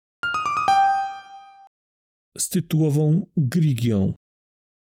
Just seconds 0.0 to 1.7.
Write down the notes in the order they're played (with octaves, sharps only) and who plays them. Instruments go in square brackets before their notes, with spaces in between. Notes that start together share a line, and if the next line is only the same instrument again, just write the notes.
[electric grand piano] F6
D#6
D6
D#6
G5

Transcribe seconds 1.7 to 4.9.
z tytułową Grigią.